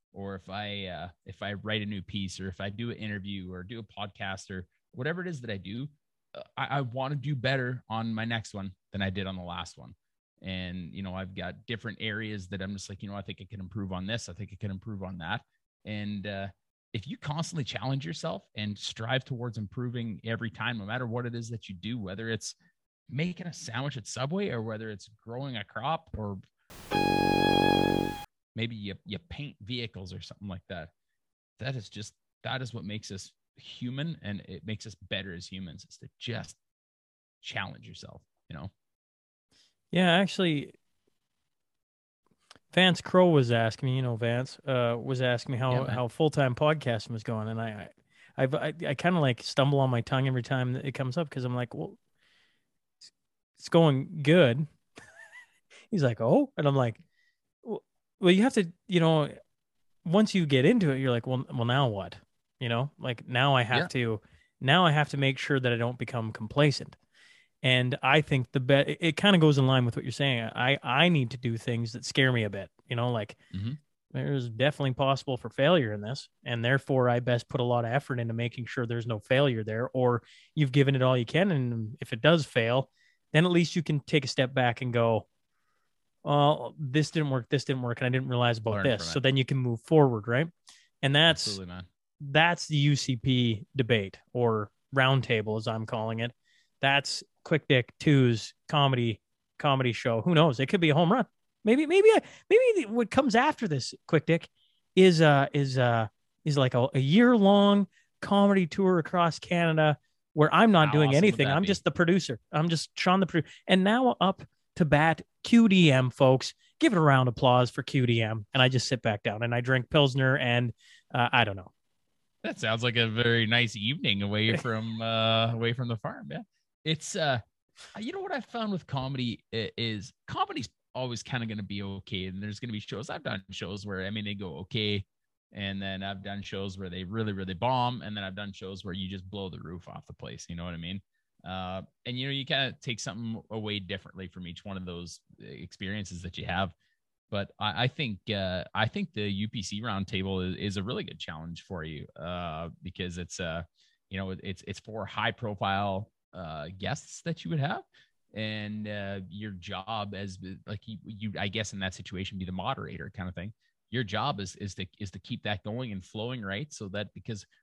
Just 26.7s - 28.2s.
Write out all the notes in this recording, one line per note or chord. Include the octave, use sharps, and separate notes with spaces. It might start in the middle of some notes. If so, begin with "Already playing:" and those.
F#1 G#5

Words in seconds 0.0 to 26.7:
or if i uh if i write a new piece or if i do an interview or do a podcast or whatever it is that i do uh, i, I want to do better on my next one than i did on the last one. And you know i've got different areas that i'm just like you know i think i can improve on this. I think i can improve on that. And uh if you constantly challenge yourself and strive towards improving every time, no matter what it is that you do, whether it's making a sandwich at Subway or whether it's growing a crop or